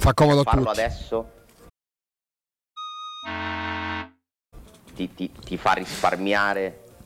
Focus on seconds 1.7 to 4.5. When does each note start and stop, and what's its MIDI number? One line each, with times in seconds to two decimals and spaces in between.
2.76 3.24 87
3.25 4.01 41
3.25 4.01 57
3.25 4.01 63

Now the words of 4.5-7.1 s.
ti, ti, ti, fa risparmiare